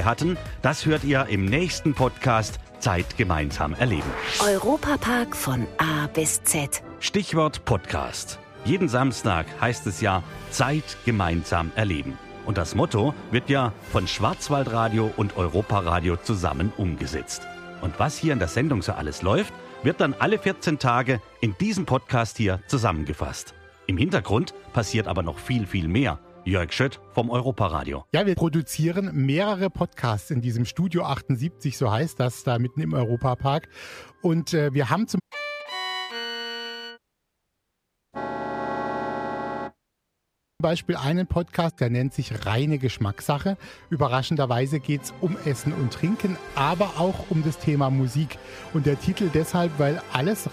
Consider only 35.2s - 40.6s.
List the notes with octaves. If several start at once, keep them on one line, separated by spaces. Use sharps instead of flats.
D5
F#4 B5
A#3 F#6
D#2 B2 A3 C#4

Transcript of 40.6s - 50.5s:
Beispiel einen Podcast, der nennt sich Reine Geschmackssache. Überraschenderweise geht's um Essen und Trinken, aber auch um das Thema Musik. Und der Titel deshalb, weil alles